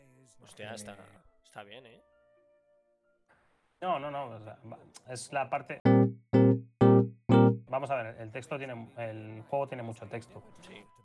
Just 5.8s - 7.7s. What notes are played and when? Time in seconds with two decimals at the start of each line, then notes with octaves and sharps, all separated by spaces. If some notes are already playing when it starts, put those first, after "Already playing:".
5.85 A#2 G3 C4 G4 A#4
6.33 A#2 G3 C4 G4 A#4
6.81 A#2 G3 C4 G4 A#4
7.29 A#2 G3 C4 G4 A#4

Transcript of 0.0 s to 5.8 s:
Hostia, está, está bien, ¿eh? No, no, no. o sea, va- es la parte.